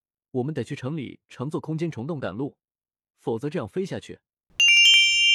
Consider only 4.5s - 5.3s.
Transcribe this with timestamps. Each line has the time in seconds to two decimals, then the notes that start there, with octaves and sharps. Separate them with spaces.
4.60 F7
4.68 D7
4.77 F7
4.85 G7
4.94 D7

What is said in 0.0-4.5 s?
我们得去城里乘坐空间虫洞赶路，否则这样飞下去，